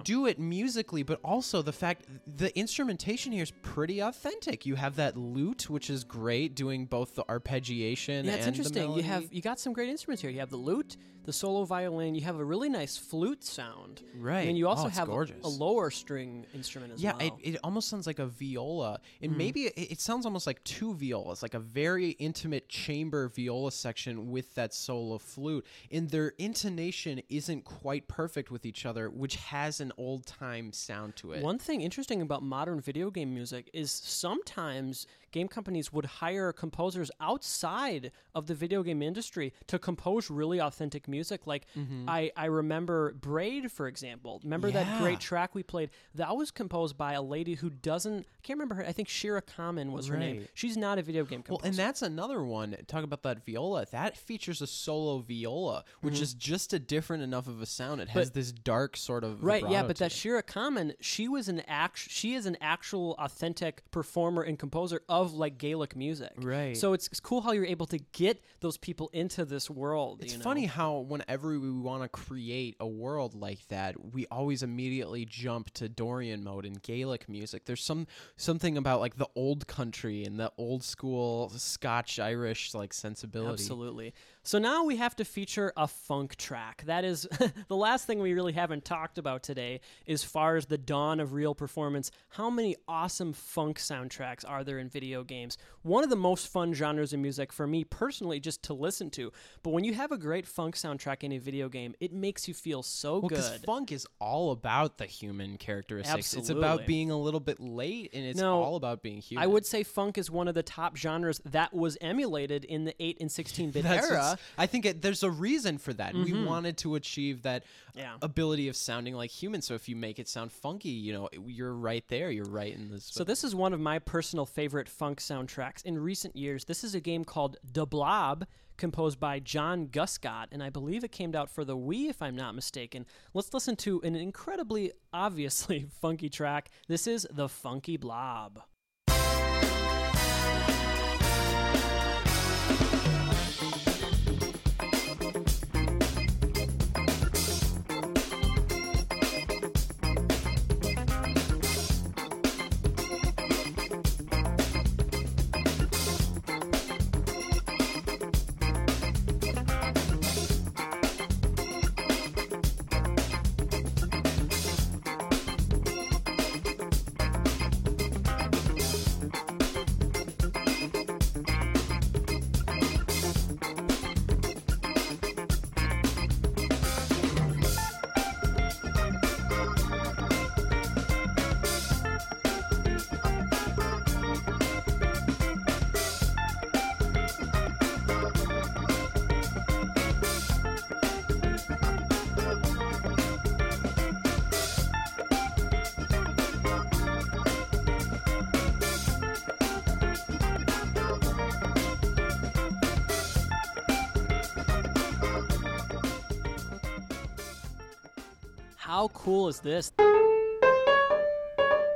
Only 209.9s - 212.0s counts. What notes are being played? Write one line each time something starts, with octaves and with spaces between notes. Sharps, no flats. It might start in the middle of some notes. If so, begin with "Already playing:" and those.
G#4
A4
C5
C#5
D5
C#5
D5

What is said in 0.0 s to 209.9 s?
do it musically, but also the fact the instrumentation here is pretty authentic. You have that lute, which is great, doing both the arpeggiation Yeah, the interesting. You have you got some great instruments here. You have the lute, the solo violin. You have a really nice flute sound, Right. And you also Oh, have a, gorgeous. a lower string instrument as yeah, well. Yeah, it, it almost sounds like a viola, and Mm-hmm. maybe it, it sounds almost like two violas, like a very intimate chamber viola section with that solo flute. And their intonation isn't quite perfect with each other, which has an old time sound to it. One thing interesting about modern video game music is sometimes game companies would hire composers outside of the video game industry to compose really authentic music. Like I, I remember Braid, for example. Remember that Mm-hmm. Great track we played? That was composed by a lady who doesn't. I can't remember her. I think Shira Kammen was her name. She's not a video game composer. Well, and that's another one. Talk about that viola. That features a solo viola, which is just a different enough of a sound. It has Mm-hmm. But- this dark sort of Right, yeah, but that it. Shira Kammen, she was an act she is an actual authentic performer and composer of like Gaelic music. Right. So it's, it's cool how you're able to get those people into this world. It's you know? funny how whenever we want to create a world like that, we always immediately jump to Dorian mode and Gaelic music. There's some something about like the old country and the old school Scotch Irish like sensibility. Absolutely. So now we have to feature a funk track. That is the last thing we really haven't talked about today as far as the dawn of real performance. How many awesome funk soundtracks are there in video games? One of the most fun genres of music for me personally just to listen to. But when you have a great funk soundtrack in a video game, it makes you feel so Well, good. funk is all about the human characteristics. It's about being a little bit late, and it's No, all about being human. I would say funk is one of the top genres that was emulated in the 8 and 16 bit era. I think it, there's a reason for that. We mm-hmm. wanted to achieve that Yeah. ability of sounding like humans. So if you make it sound funky, you know, you're right there. You're right in this. So this is one of my personal favorite funk soundtracks in recent years. This is a game called Da Blob, composed by John Guscott, and I believe it came out for the Wii, if I'm not mistaken. Let's listen to an incredibly, obviously funky track. This is The Funky Blob. Cool is this?